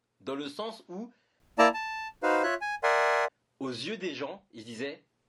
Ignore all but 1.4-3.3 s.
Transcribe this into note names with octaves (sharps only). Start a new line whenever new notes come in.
A#3 E4 D5 A5 A#5
A5
D#4 F#4 B4 C5 F5
F4 C#5 E5 F#6
G#5
A#4 D5 E5 F#5 G#5 C6